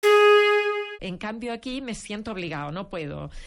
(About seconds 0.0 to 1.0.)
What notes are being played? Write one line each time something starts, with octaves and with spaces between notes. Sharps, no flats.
G#4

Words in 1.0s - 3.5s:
En cambio aquí me siento obligado, no puedo.